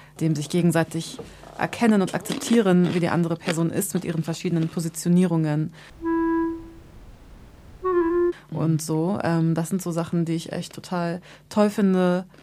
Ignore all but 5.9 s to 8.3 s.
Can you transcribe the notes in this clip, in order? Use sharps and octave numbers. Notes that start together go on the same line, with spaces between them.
E4
F#4
F4
E4
F4